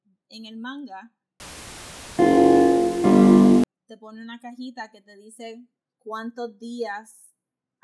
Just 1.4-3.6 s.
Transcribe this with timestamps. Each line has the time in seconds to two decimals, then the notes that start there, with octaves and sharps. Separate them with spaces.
2.19 F#1 F4
3.04 G1 G3 F4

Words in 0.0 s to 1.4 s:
en el manga